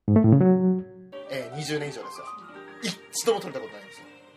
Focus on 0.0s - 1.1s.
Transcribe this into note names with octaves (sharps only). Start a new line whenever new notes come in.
G#2
A3
A2
C#3
F#3